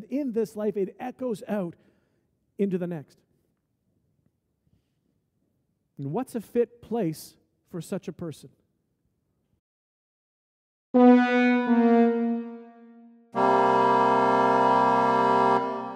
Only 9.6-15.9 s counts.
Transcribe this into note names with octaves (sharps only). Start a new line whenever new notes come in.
B3
A#3
C3 G3 A#3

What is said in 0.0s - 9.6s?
in this life it echoes out into the next. And what's a fit place for such a person?